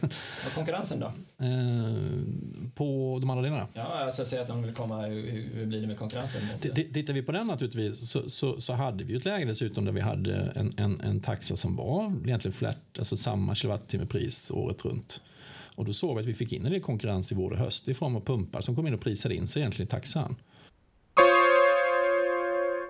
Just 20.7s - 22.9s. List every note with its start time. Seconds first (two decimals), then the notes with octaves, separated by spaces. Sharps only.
21.17 F4 C5 C#5 C6 C#6 D#6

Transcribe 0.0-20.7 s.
Och konkurrensen då? Eh, på de andra delarna? Ja, alltså säga att de vill komma, hur, blir det med konkurrensen? Tittar vi på den naturligtvis så, så, så, hade vi ett läge dessutom där vi hade en, en, en taxa som var egentligen flat, alltså samma kilowattimmepris året runt. Och då såg vi att vi fick in en del konkurrens i vår och höst i form av pumpar som kom in och prisade in sig egentligen i taxan.